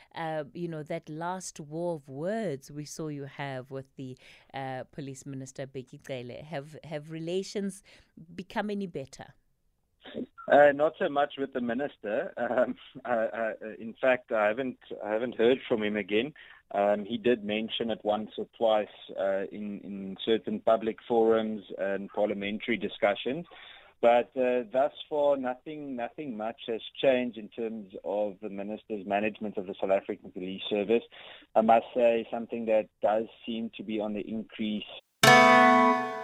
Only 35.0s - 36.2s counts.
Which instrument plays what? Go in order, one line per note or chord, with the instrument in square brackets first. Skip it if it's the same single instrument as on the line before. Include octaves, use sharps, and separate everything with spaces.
[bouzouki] A3 B3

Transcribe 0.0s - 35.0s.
uh, you know, that last war of words we saw you have with the uh, police minister Bheki Cele. Have have relations become any better? Uh, not so much with the minister. Um, in fact, I haven't I haven't heard from him again. Um, he did mention it once or twice uh, in in certain public forums and parliamentary discussions, but uh, thus far nothing nothing much has changed in terms of the minister's management of the South African Police Service. I must say something that does seem to be on the increase